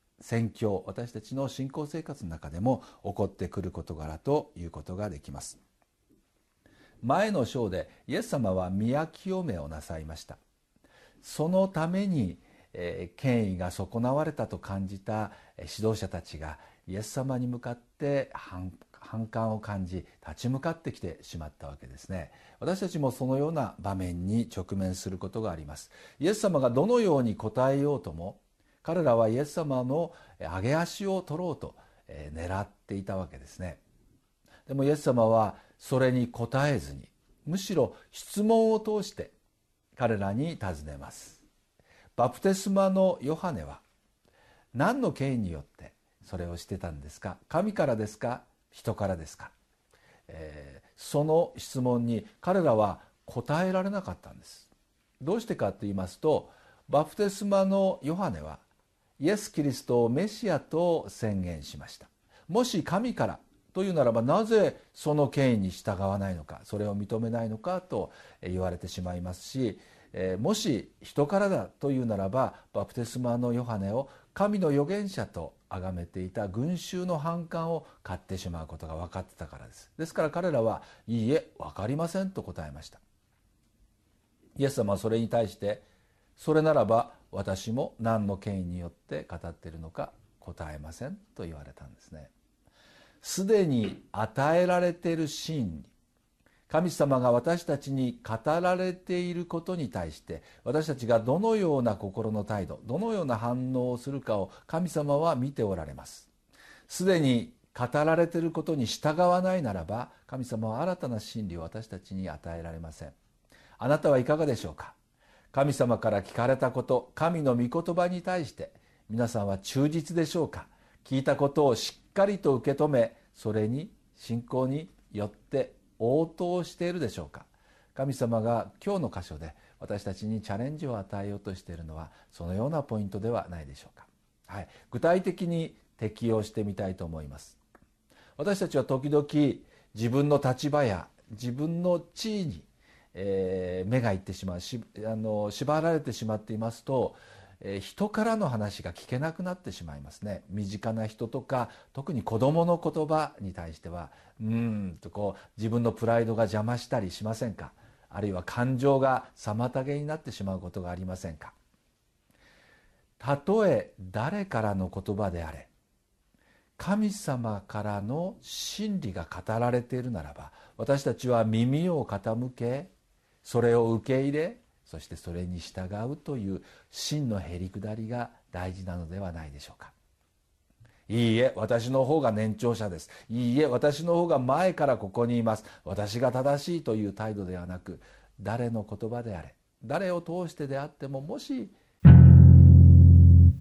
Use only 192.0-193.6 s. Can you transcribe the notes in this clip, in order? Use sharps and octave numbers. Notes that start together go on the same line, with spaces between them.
F2 C3 E3 F#3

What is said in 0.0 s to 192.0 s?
宣教私たちの信仰生活の中でも起こってくる事柄ということができます。前の章でイエス様は宮清めをなさいました。そのためにえー、権威が損なわれたと感じた指導者たちがイエス様に向かって反反感を感じ立ち向かってきてしまったわけですね。私たちもそのような場面に直面することがあります。イエス様がどのように答えようとも彼らはイエス様の上げ足を取ろうと狙っていたわけですね。でもイエス様はそれに答えずにむしろ質問を通して彼らに尋ねます。バプテスマのヨハネは何の権威によってそれをしてたんですか？神からですか？人からですか、えー、その質問に彼らは答えられなかったんです。どうしてかと言いますとバプテスマのヨハネはイエス・キリストをメシアと宣言しました。もし神からというならばなぜその権威に従わないのかそれを認めないのかと言われてしまいますしえー、もし人からだというならばバプテスマのヨハネを神の預言者と崇めていた群衆の反感を買ってしまうことが分かってたからです。ですから彼らはいいえ分かりませんと答えました。イエス様はそれに対してそれならば私も何の権威によって語っているのか答えませんと言われたんですね。すでに与えられている真理神様が私たちに語られていることに対して私たちがどのような心の態度どのような反応をするかを神様は見ておられます。すでに語られていることに従わないならば神様は新たな真理を私たちに与えられません。あなたはいかがでしょうか？神様から聞かれたこと神の御言葉に対して皆さんは忠実でしょうか？聞いたことをしっかりと受け止めそれに信仰によって応答しているでしょうか？神様が今日の箇所で私たちにチャレンジを与えようとしているのはそのようなポイントではないでしょうか、はい、具体的に適用してみたいと思います。私たちは時々自分の立場や自分の地位に、えー、目がいってしまうしあの縛られてしまっていますとえ人からの話が聞けなくなってしまいますね。身近な人とか特に子供の言葉に対してはうんとこう自分のプライドが邪魔したりしませんか？あるいは感情が妨げになってしまうことがありませんか？たとえ誰からの言葉であれ神様からの真理が語られているならば私たちは耳を傾けそれを受け入れそしてそれに従うという真のへりくだりが大事なのではないでしょうか。いいえ私の方が年長者です。いいえ私の方が前からここにいます。私が正しいという態度ではなく誰の言葉であれ誰を通してであってももし